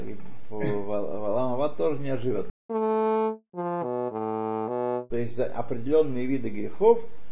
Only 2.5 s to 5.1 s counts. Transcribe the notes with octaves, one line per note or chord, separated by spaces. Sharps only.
A3
F3
B2
A2
B2